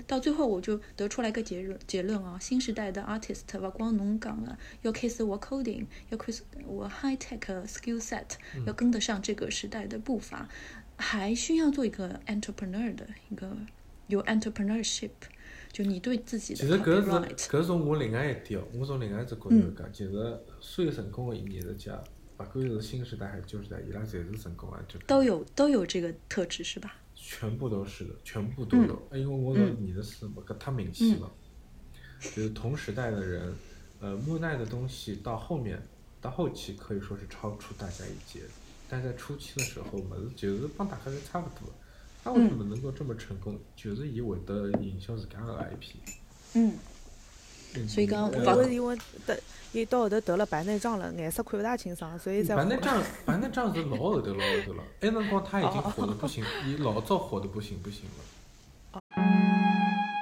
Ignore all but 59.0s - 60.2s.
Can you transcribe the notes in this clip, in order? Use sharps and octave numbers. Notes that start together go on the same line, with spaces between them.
F#3 G#3 G#5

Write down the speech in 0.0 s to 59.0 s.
到最后我就得出来一个结论结论啊，新时代的 artist 不光侬讲了，要开始我 coding，要开始我 high tech skill set，要跟得上这个时代的步伐，还需要做一个 entrepreneur 的一个 有 entrepreneurship，就你对自己的其实搿是搿从我另外一点，我从另外一只角度讲，其实所有成功的艺术家。不管是新时代还是旧时代，伊拉侪是成功啊，就都有都有这个特质是吧？全部都是的，全部都有。因为我说你的是搿太明显了，就是同时代的人，呃，莫奈的东西到后面到后期可以说是超出大家一截，但在初期的时候，么子就是帮大家侪差不多。他为什么能够这么成功？就是伊会得营销自家的 IP。嗯。所以讲，我因为得。伊到后头得了白内障了，颜色看不大清爽，所以才。白内障，白内障是老后头，老后头了。那辰光他已经火的不行，伊老早火的不行不行了。